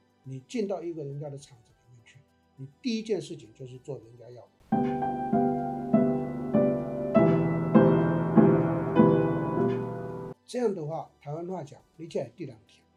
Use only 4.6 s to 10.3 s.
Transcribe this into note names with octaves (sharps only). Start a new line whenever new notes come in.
D2 C3 G3 B3 G5
G5
D2 C3 G3 B3 F5
D2 C3 G3 B3 E5
D2 C3 G3 B3 D5
E1 D2 C3 E3 E5
E1 D2 C3 E3 C5
E1 D2 C3 E3
E1 D2 C3 E3 B4
B1 B2 G3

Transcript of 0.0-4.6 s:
你进到一个人家的厂子，第一件事情就是做人家要的。